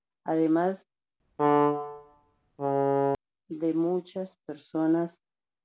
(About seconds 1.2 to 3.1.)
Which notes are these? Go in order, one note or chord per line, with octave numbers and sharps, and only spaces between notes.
D3
C#3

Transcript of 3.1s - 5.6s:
de muchas personas